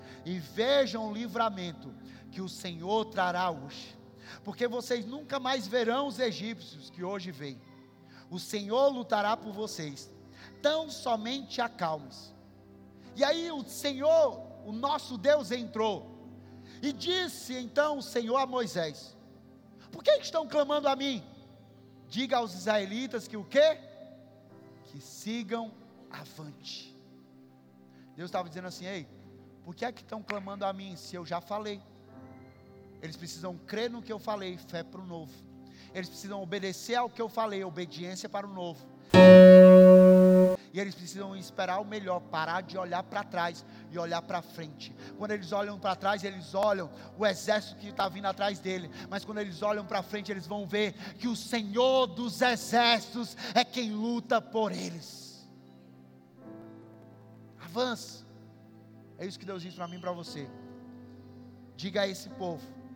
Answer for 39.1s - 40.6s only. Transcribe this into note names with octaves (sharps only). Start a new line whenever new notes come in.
F#3